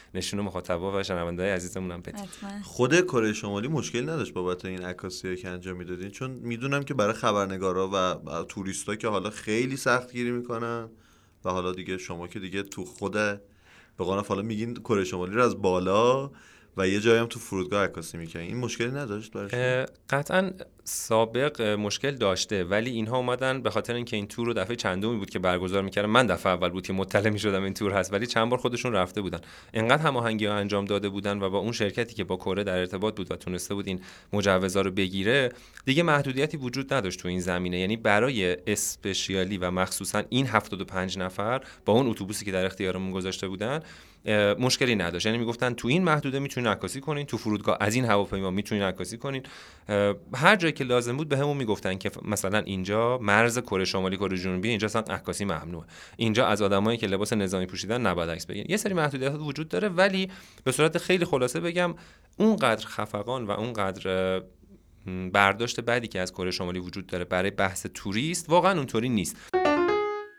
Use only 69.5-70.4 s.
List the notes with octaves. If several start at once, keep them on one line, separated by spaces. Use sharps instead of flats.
F#4
D4
F4
G#4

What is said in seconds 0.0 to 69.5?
نشون مخاطبا و شنونده‌های عزیزمونم بدید خود کره شمالی مشکل نداشت بابت این عکاسی که انجام می‌دادین؟ چون می‌دونم که برای خبرنگارا و توریستا که حالا خیلی سخت گیری می‌کنن و حالا دیگه شما که دیگه تو خود به قول حالا میگین کره شمالی رو از بالا و یه جایی هم تو فرودگاه عکاسی می‌کنه این مشکلی نداشت براش قطعا سابق مشکل داشته. ولی اینها اومدن به خاطر اینکه این تور رو دفعه چندمی بود که برگزار می‌کردن. من دفعه اول بود که مطلع می‌شدم این تور هست ولی چند بار خودشون رفته بودن. انقدر هماهنگی ها انجام داده بودن و با اون شرکتی که با کره در ارتباط بود و تونسته بود این مجوزا رو بگیره دیگه محدودیتی وجود نداشت تو این زمینه. یعنی برای اسپشیالی و مخصوصا این 75 نفر با اون اتوبوسی که در اختیارمون گذاشته بودن مشکلی نداشت. یعنی می‌گفتن تو این محدوده می‌تونین عکاسی کنین تو فرودگاه از این هواپیما می‌تونین عکاسی کنین. هر جایی که لازم بود به همون می‌گفتن که مثلا اینجا مرز کره شمالی کره جنوبی اینجا اصلا عکاسی ممنوعه. اینجا از آدمایی که لباس نظامی پوشیدن نباید عکس بگیرن. یه سری محدودیت وجود داره ولی به صورت خیلی خلاصه بگم اونقدر خفقان و اونقدر برداشت بعدی که از کره شمالی وجود داره برای بحث توریست واقعا اونطوری نیست.